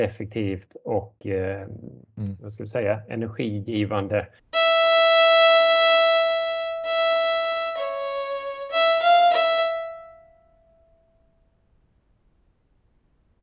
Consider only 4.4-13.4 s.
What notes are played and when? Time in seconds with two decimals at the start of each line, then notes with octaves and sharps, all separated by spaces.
4.54 E5
6.85 E5
7.78 C#5
8.71 E5
9.02 F5
9.33 E5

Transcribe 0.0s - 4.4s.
effektivt och eh, mm. vad ska vi säga, energigivande